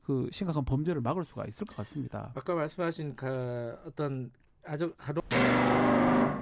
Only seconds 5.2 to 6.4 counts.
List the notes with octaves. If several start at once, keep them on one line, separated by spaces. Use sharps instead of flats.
D2 B2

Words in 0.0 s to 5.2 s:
그 심각한 범죄를 막을 수가 있을 것 같습니다. 아까 말씀하신 그 어떤 아동,